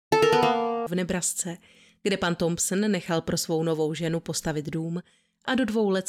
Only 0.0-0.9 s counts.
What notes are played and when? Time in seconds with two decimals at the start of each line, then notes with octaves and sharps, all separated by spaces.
0.12 A4
0.22 A#4
0.32 B3
0.43 A#3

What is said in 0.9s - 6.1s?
v Nebrasce, kde pan Thompson nechal pro svou novou ženu postavit dům a do dvou let